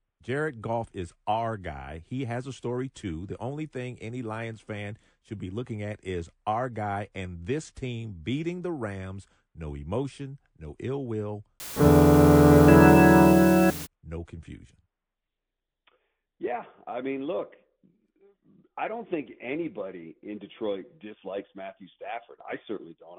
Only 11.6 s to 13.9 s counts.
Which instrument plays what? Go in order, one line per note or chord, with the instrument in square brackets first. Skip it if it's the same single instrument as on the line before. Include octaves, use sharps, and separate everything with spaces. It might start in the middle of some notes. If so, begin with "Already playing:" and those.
[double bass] E2 D3
[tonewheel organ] F#3 E4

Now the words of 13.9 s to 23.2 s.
no confusion. Yeah, I mean, look, I don't think anybody in Detroit dislikes Matthew Stafford. I certainly don't.